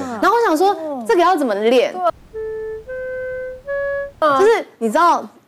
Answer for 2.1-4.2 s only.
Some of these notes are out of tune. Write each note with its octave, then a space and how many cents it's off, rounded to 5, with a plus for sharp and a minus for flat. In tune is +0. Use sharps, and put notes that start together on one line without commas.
A4 -10
C5 -35
C#5 +20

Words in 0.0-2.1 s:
然后我想说，这个要怎么练？